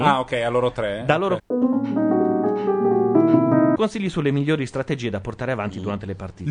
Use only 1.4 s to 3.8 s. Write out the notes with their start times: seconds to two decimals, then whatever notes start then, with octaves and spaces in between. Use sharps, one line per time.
1.50 B3
1.62 C4
1.72 A#2 C#4
1.91 G3
1.96 D#4
2.08 G3 F#4
2.20 G4
2.26 G3
2.44 G3 G#4
2.62 G3 G4
2.79 A#2 G4
2.91 F#4
2.98 A#2
3.15 D#3 E4
3.33 C3 E4
3.51 C3 D#4